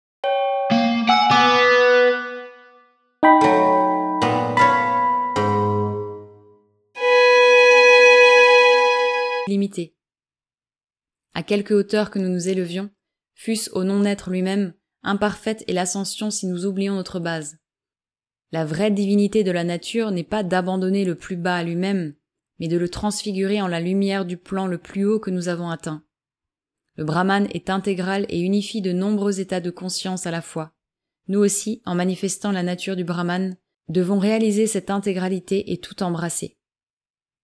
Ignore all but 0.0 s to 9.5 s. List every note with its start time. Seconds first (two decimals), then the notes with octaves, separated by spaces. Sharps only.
0.24 C#5 G5
0.72 A#3
1.09 F#5 G#5 E6
1.31 B3 D6
3.23 D#4 G5 B5
3.41 F#3 A3
4.22 A#2 B3
4.57 C#5 F5 A5 B5
5.36 G#2
6.99 B4 G#5